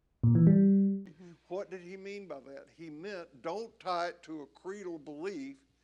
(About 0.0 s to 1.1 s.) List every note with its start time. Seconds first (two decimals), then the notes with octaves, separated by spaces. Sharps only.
0.24 A#2
0.35 E3
0.47 G3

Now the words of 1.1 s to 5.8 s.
Mm-hmm. What did he mean by that? He meant don't tie it to a creedal belief